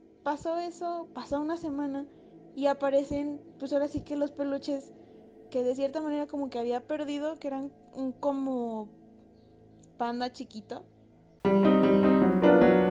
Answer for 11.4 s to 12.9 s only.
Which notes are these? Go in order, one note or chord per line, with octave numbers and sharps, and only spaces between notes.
G3
C4 D#4
G3
C4 D#4
F#3
B3 D4 F4 A#4
F#3